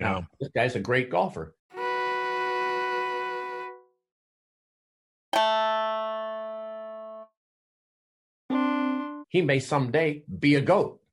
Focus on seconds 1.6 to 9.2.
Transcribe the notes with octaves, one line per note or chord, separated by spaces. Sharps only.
F#4 B4
A3 G5
C4 D4 C6